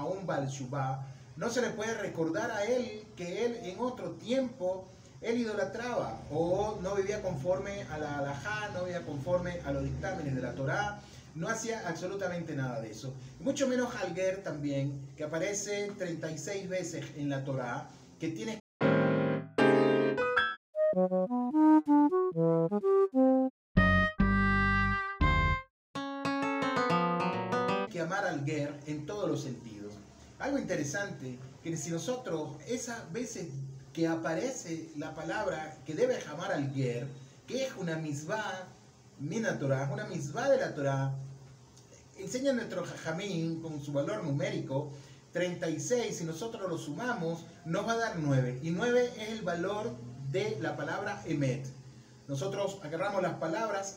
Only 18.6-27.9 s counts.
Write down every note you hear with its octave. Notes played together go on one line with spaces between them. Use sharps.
A2 D#3 G3 C4 C#4
C#3 A3 C4 D#4 G4 G#4
B4 D#6
E6 G6 G#6
D#5
F#3
F#3
B3
D#4
D4
F#4
E3
G#3
G4
C4
F1 F#2 F#3 D#5
G1 G3 G4
F1 D2 C5
C#4
C#4
A4
C4
B3
F3
F#3
A#2
B3
G3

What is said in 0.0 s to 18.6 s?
un Baal no se le puede recordar a él que él en otro tiempo él idolatraba o no vivía conforme a la halajá, no vivía conforme a los dictámenes de la Torá, no hacía absolutamente nada de eso. Mucho menos al ger también, que aparece 36 veces en la Torá, que tienes